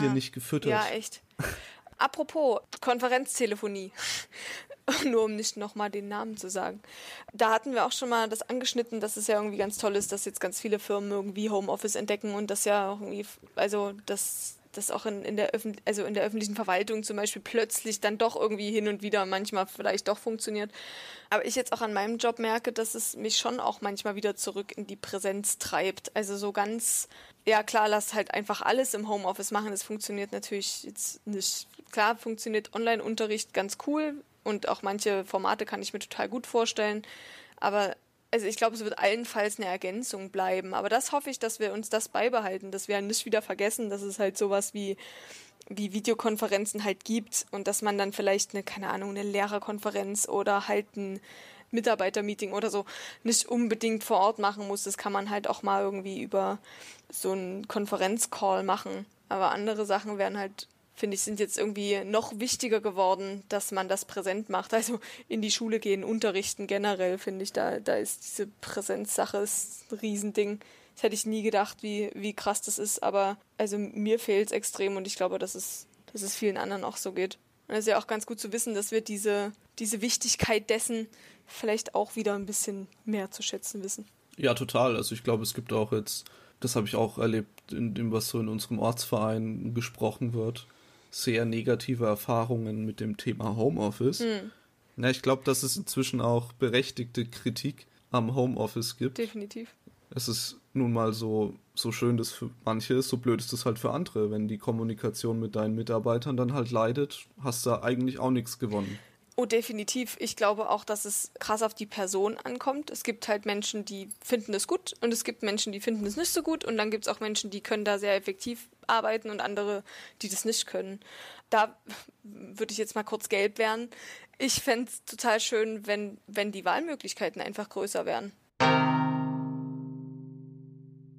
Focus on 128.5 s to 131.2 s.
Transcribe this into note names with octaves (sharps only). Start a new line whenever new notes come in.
C3 D#3 A#4